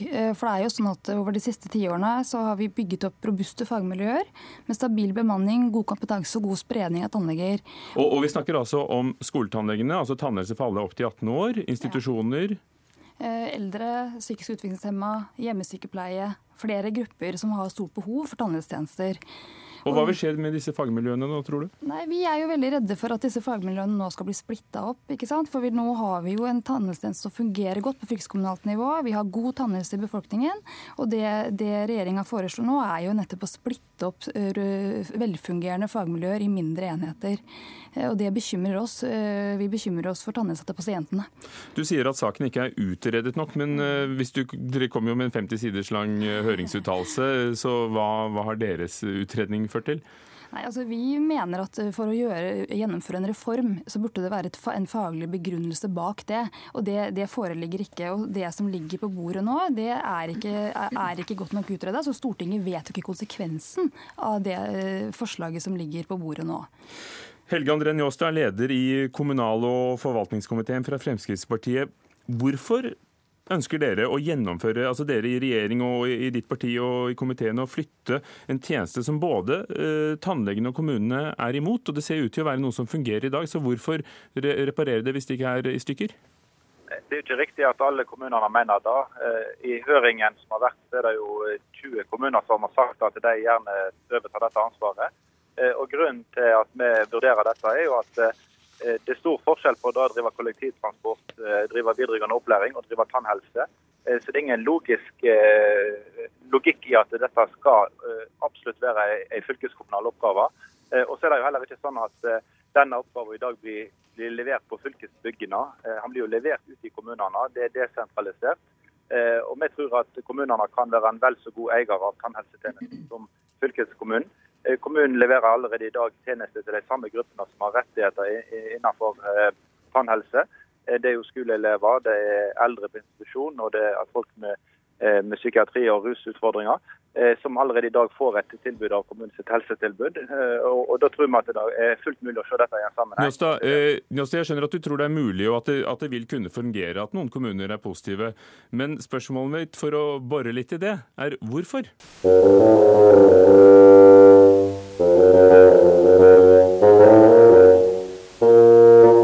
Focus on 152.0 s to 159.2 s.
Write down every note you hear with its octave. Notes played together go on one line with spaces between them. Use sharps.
F#2
G2
A2
G#2
G#2
G2
F#2
G2
F2
F#2
F#2
F#2
F2
F2
F#2
F#2
F#2
G#2
G#2
A2
A#2
F#2
A#2
A#2